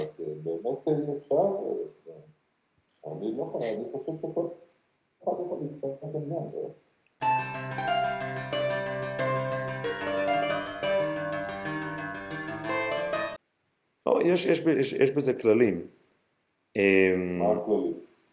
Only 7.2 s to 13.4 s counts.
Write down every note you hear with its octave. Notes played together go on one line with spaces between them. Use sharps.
C3 A5
G3
C3
G3
G5
C3 F5
G3
C3
G3
C3 D5
G3
C3
G3
C3 C5
G3
C3
G3
G2 A#4
G2
D5
G3
F5
D#3
D5
G2 D#5
G2
G3 D5
D#3
G2
G2
G3
D#3
G2
G2
G3
D#3
A2
A2
C5
A3
D5
F3
A2 D#5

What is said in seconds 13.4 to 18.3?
לא, יש, יש, יש, יש בזה כללים. אמ, מה הכללים?